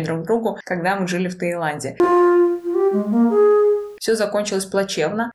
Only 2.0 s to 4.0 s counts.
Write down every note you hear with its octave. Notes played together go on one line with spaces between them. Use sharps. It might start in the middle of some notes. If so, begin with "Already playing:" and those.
Already playing: F4
F4
G4
G#3
A#3
G#4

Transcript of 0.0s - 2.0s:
друг другу, когда мы жили в Таиланде.